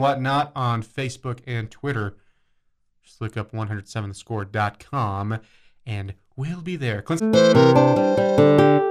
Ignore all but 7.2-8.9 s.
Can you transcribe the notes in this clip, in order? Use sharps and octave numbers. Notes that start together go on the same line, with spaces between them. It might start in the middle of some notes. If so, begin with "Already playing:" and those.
Already playing: A3
E3 C5
C3 A#4
D4 C5
G3
G3
D3
G4